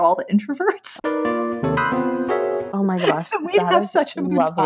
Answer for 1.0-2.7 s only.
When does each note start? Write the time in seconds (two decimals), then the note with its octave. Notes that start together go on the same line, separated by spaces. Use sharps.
1.04 D#4 A#4 B4 D5
1.25 A#3 F4 D5
1.62 D#2 C3 A4 C#5
1.77 B5 C6 D#6 E6 F#6 G6
1.91 B3 C4 F4 C5
2.29 F#4 G#4 A#4 C#5 E5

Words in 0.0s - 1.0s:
all the introverts.